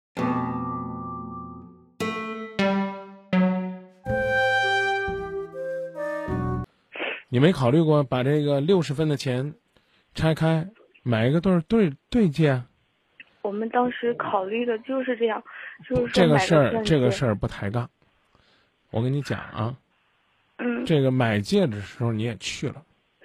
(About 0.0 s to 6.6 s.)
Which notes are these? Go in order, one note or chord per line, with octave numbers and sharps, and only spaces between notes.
F2 B2 A3 D6
A3
G3
F#3
A2 A3 C5 G5
G4
E3
C5
D#4 D5
E1 F#3 F#4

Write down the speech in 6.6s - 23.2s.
你没考虑过把这个六十分的钱拆开买一个对对对戒？我们当时考虑的就是这样，就是这个事儿，这个事儿不抬杠。我跟你讲啊，嗯，这个买戒指的时候你也去了，